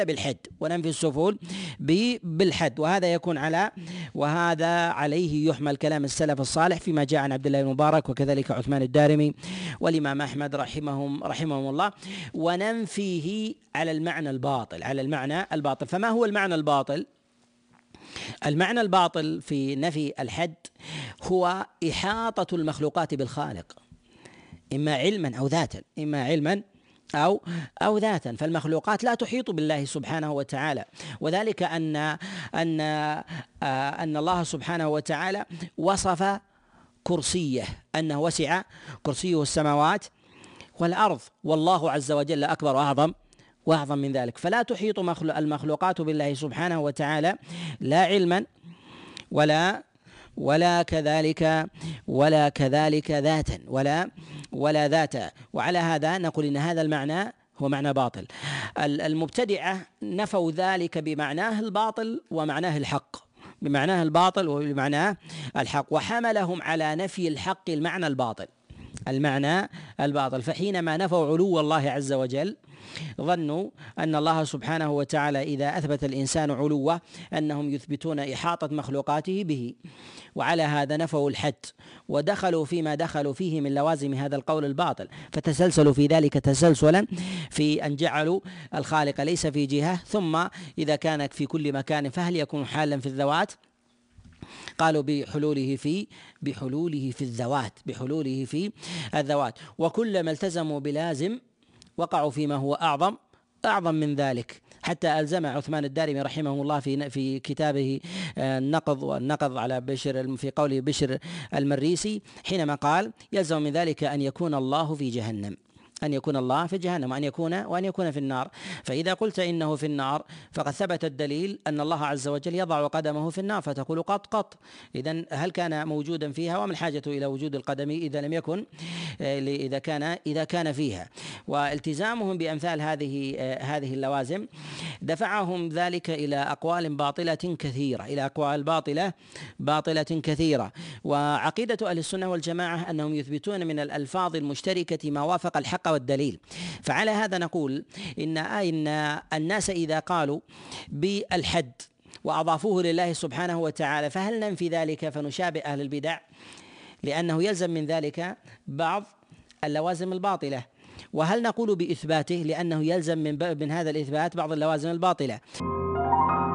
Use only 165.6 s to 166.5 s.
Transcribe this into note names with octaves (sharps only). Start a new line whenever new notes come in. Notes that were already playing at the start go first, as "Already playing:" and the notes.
Already playing: F1 F2 C3 A#3 C6 D#6
F5
G5
A#5
C6
D#6